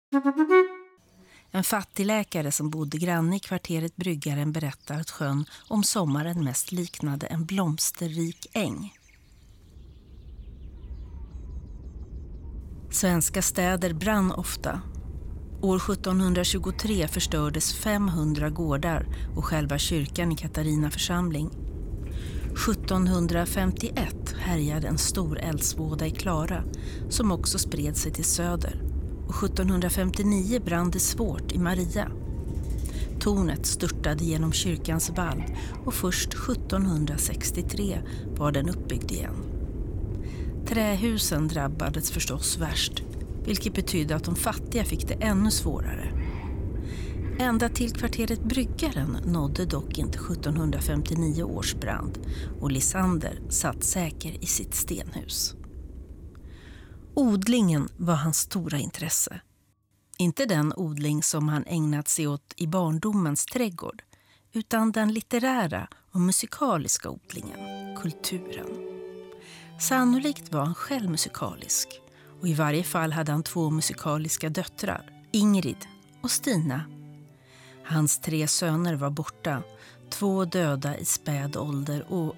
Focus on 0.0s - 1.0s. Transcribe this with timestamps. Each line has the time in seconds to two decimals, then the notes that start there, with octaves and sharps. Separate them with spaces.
0.12 C#4
0.24 C#4
0.37 D#4
0.49 F#4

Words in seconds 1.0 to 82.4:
En fattigläkare som bodde granne i kvarteret Bryggaren berättar att sjön om sommaren mest liknade en blomsterrik äng. Svenska städer brann ofta. År 1723 förstördes 500 gårdar och själva kyrkan i Katarina församling. 1751 härjade en stor eldsvåda i Klara som också spred sig till söder. Och 1759 brann det svårt i Maria. tornet störtade genom kyrkans valv och först 1763 var den uppbyggd igen. Trähusen drabbades förstås värst, vilket betydde att de fattiga fick det ännu svårare. Ända till kvarteret Bryggaren nådde dock inte 1759 års brand och Lisander satt säker i sitt stenhus. Odlingen var hans stora intresse. Inte den odling som han ägnat sig åt i barndomens trädgård, utan den litterära och musikaliska odlingen, kulturen. Sannolikt var han själv musikalisk och i varje fall hade han två musikaliska döttrar, Ingrid och Stina. Hans tre söner var borta, två döda i späd ålder och